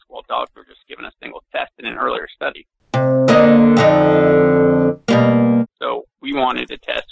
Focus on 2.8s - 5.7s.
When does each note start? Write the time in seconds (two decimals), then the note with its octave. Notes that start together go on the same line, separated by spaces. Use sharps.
2.94 C3
3.28 D3 A#3 D#5
3.77 F2 D3 D#4
5.08 B2 G3 A#3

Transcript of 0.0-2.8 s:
while dogs were just given a single test in an earlier study.